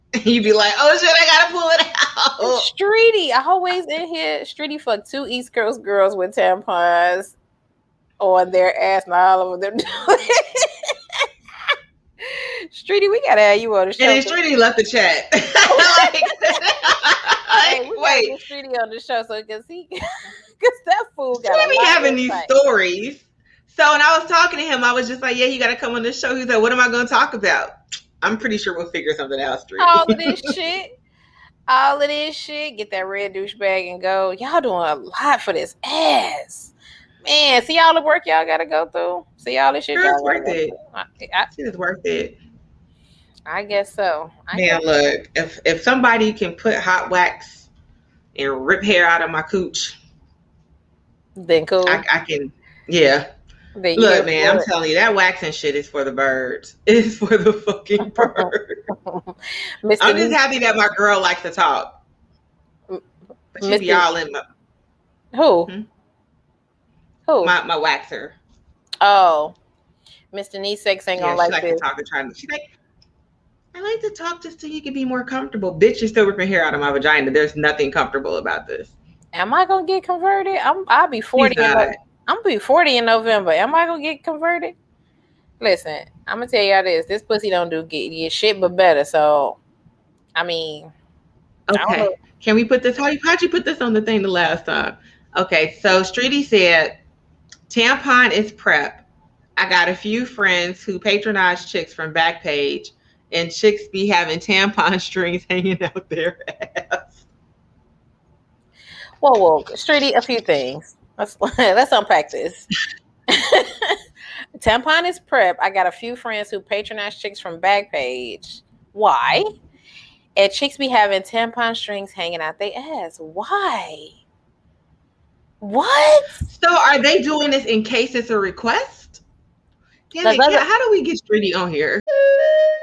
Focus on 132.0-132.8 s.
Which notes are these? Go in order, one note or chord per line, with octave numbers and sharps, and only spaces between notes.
D#5
C#5
D#5